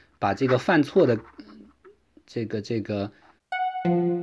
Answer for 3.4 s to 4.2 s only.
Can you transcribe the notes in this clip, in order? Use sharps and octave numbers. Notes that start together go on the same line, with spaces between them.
F#5
F3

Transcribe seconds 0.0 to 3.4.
把这个犯错的。这个这个